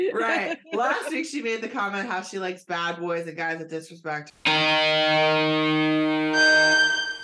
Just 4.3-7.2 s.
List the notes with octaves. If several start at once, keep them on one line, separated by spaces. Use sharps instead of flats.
D#4 A#4
G6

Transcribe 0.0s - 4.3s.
right. Last week she made the comment how she likes bad boys and guys that disrespect